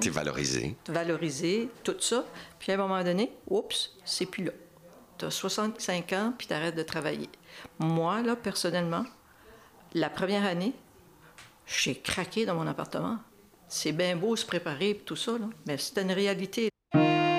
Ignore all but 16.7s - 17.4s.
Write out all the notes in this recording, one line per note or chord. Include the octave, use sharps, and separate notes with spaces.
D#3 F4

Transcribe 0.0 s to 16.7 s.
Tu es valorisé. Valorisé, tout ça. Puis à un moment donné, oups, c'est plus là. Tu as 65 ans, puis tu arrêtes de travailler. Moi, là, personnellement, la première année, j'ai craqué dans mon appartement. C'est bien beau se préparer et tout ça, là. mais c'était une réalité.